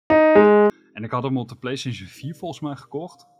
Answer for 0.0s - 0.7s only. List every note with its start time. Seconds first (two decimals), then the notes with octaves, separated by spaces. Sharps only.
0.10 D#4
0.35 G#3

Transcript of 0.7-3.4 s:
En ik had hem op de PlayStation 4 volgens mij gekocht.